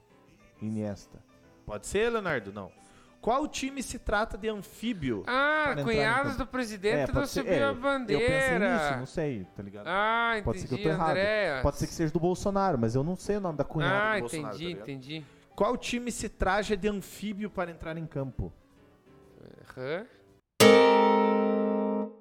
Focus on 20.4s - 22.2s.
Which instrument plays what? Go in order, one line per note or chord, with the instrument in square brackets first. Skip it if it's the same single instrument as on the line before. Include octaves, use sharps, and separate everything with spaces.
[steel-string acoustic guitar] G#3 C4 G4 A4 A#4